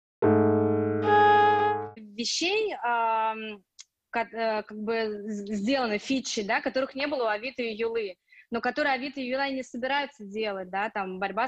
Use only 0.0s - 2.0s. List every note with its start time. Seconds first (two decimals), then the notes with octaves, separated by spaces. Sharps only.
0.22 G#2 A3
1.05 G#4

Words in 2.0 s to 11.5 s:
вещей, как, э, как бы сделано, фичи, да, которых не было у Авито и Юлы но которые Авито и Юлай не собираются делать, да, там борьба